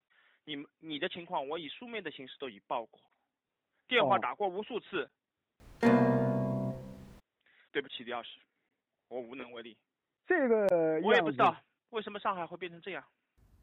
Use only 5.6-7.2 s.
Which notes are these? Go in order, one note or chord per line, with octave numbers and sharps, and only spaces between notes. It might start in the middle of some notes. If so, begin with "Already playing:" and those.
C2 B2 A#3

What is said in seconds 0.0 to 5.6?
你们你的情况，我以书面的形式都已报过，电话打过无数次。